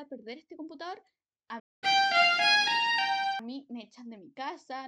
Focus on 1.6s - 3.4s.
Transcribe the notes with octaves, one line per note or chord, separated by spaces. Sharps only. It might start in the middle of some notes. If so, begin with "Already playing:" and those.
G5
F5
G#5
A#5
G5